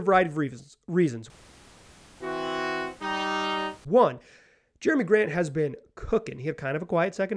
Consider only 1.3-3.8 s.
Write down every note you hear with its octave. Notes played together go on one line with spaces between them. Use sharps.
E3 C4 F#4
G3 D#4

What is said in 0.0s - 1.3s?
a variety of reasons. Reasons.